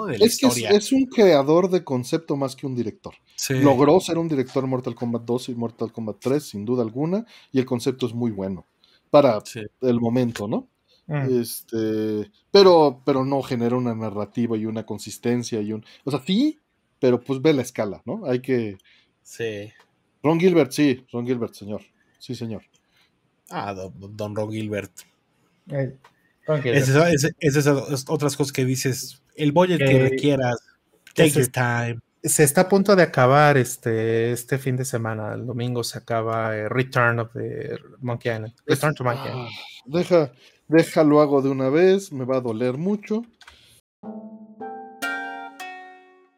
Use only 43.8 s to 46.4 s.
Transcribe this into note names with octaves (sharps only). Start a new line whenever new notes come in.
G#3 A3
B3 A4 G5
C#4 A#4 F5 G5
F#4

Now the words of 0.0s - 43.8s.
De la es historia. Que es, un creador de concepto más que un director. Logró ser un director Mortal Kombat 2 y Mortal Kombat 3, sin duda alguna, y el concepto es muy bueno para el momento, ¿no? Mm. Este, pero, pero no genera una narrativa y una consistencia y un. O sea, sí, pero pues ve la escala, ¿no? Hay que. Sí. Ron Gilbert, sí, Ron Gilbert, señor. Sí, señor. Ah, don, Ron Gilbert. Esas es, otras cosas que dices. El budget que requieras. Take your time. Se está a punto de acabar este, este fin de semana. El domingo se acaba eh, Return of the Monkey Island. Return to Monkey Island. Ah, deja, déjalo hago de una vez, me va a doler mucho.